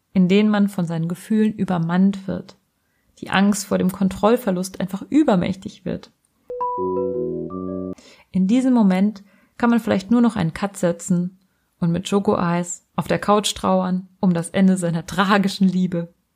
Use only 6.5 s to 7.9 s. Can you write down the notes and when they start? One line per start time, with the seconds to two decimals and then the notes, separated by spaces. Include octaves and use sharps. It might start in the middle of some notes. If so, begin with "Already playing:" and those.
Already playing: B4
6.61 B5
6.78 F#2 F#4
6.97 B4
7.14 E2 F#4
7.32 D5
7.50 F#2 D6
7.68 D5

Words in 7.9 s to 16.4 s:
in diesem Moment kann man vielleicht nur noch einen Cut setzen und mit Schokoeis auf der Couch trauern um das Ende seiner tragischen Liebe.